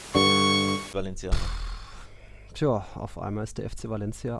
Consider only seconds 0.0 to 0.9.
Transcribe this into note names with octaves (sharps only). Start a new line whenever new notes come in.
G2 D3 C#6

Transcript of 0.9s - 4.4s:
Valencianer. Tja, auf einmal ist der FC Valencia